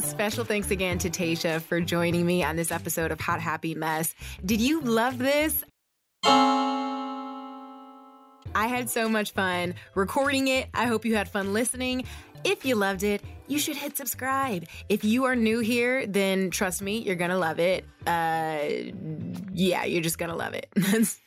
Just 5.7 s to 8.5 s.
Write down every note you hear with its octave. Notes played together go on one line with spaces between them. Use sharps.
C4 C#4 A4 F5 C6